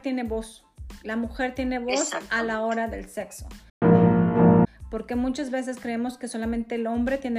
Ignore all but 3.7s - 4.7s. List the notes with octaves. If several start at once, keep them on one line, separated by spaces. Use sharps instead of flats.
A#1 G#2 F3 A#3
A#1 G#2 F3 A#3